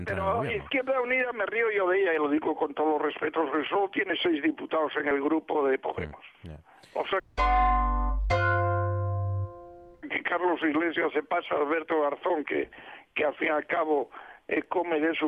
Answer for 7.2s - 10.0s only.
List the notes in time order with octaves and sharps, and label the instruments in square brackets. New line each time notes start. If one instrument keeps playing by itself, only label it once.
[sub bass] G1 [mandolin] B3 D4 C6
[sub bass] G2 [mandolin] F4 C5 F#6